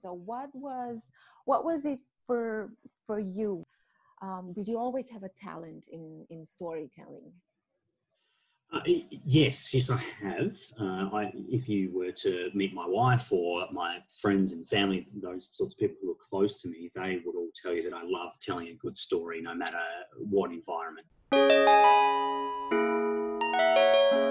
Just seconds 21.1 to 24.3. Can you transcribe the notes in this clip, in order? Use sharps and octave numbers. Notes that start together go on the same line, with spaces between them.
C#4 G#4 C#5
D#5
G#5
B5
A#3 E4 G#4
A#5
F#5
E5
C#5
C#5
A#3 C#4 G#4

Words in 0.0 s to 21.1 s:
So what was what was it for for you um, did you always have a talent in in storytelling uh, yes, yes, I have. Uh, I, if you were to meet my wife or my friends and family, those sorts of people who are close to me, they would all tell you that I love telling a good story, no matter what environment.